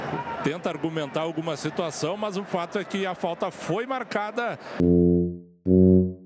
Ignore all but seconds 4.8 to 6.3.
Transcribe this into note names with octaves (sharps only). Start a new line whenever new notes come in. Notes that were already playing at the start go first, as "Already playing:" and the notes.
Already playing: F2
F#2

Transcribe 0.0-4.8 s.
tenta argumentar alguma situação, mas o fato é que a falta foi marcada.